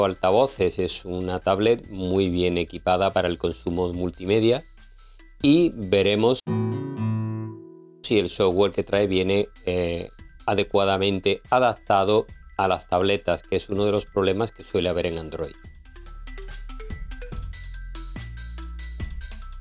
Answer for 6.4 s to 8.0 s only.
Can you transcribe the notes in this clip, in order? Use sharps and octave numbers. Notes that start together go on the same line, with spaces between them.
A2 E3 B3 F#4
C#3
A2